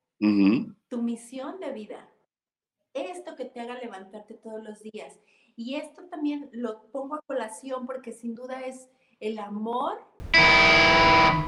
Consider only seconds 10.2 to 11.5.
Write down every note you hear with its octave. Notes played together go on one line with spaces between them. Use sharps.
D#3 E4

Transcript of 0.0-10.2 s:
tu misión de vida, esto que te haga levantarte todos los días. Y esto también lo pongo a colación porque sin duda es el amor